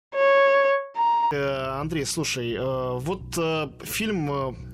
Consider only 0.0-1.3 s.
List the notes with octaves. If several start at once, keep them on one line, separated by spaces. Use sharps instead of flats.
C#5
A#5